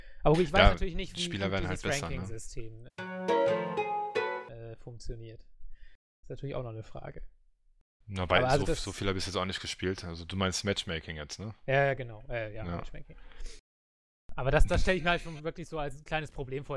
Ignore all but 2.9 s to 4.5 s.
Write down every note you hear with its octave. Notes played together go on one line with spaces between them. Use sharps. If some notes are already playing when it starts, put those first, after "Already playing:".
F#3
C#4 E4 A#4
D#3 F3 A3
G#4
F#4 A4 B4